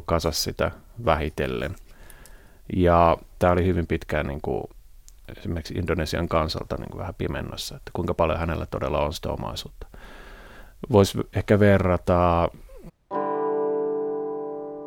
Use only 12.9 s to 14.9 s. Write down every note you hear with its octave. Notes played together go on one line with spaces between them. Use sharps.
D3 E3 G3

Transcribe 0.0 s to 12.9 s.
kasasi sitä vähitellen. Ja tämä oli hyvin pitkään niin kuin esimerkiksi Indonesian kansalta niin kuin vähän pimennossa, että kuinka paljon hänellä todella on sitä omaisuutta. Voisi ehkä verrata